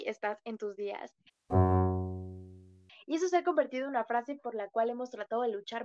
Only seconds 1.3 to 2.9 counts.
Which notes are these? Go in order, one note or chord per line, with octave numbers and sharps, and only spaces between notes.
F#2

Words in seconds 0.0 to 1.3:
estás en tus días.